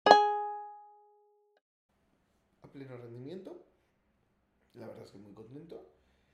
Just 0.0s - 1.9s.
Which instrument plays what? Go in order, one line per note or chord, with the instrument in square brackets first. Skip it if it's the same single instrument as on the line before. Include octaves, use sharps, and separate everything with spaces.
[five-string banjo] G#4 G#5